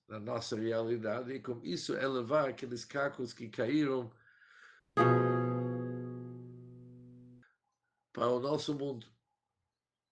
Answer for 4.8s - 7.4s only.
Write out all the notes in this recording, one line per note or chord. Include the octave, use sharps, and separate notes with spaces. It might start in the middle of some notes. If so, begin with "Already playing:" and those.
B2 F3 G#4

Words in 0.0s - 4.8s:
na nossa realidade e com isso elevar aqueles cacos que caíram